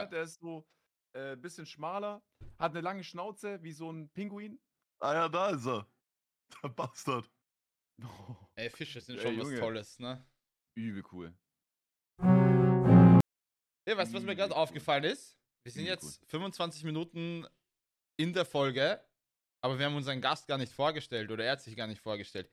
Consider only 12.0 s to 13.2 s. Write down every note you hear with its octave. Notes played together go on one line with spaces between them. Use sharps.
C3 F#3
A#2 F3 F#3 G#3 C4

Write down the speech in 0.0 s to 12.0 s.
ne? der ist so äh, bisschen schmaler, hat eine lange Schnauze, wie so ein Pinguin. Ah ja, da ist er. Der Bastard. Ey, Fische sind Ey, schon was Junge. Tolles, ne? Übel cool.